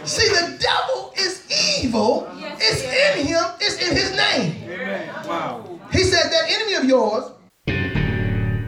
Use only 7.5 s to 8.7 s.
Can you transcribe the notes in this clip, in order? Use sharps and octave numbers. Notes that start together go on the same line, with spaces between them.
F#2 C3
D1 F#2 D3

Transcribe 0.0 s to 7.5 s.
See, the devil is evil. It's in him. It's in his name. Amen. Wow. He said that enemy of yours,